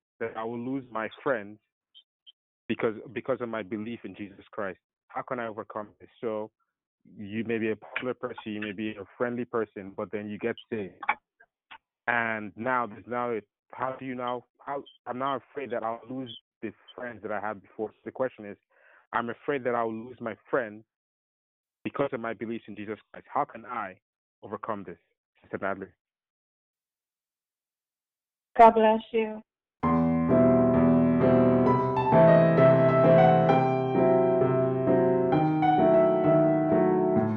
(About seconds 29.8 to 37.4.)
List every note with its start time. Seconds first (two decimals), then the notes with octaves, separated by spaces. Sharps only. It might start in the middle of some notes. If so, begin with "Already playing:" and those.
29.83 E2 C6
30.28 B2 G3 C4 E4
30.74 E2
31.20 B2 G3 C4 E4
31.66 C3 B5
31.97 A5
32.12 E3 A3 C4 E4
32.27 D#5
32.57 C3 E5
32.89 E5
33.03 E3 A3 C4 E4
33.18 F#5
33.49 C3 G5
33.95 F#3 C4 E4
34.41 C3
34.86 F#3 C4 E4
35.32 D#3 G5
35.62 F#5
35.78 F#3 A3 E4
35.94 E5
36.24 D#3 E5
36.69 F#3 A3 E4
37.16 A2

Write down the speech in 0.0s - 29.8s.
that I will lose my friends because because of my belief in Jesus Christ. How can I overcome this? So you may be a popular person, you may be a friendly person, but then you get saved. And now there's now a, how do you now how I'm now afraid that I'll lose the friends that I had before. So the question is, I'm afraid that I'll lose my friends because of my beliefs in Jesus Christ. How can I overcome this, Sister Natalie? God bless you.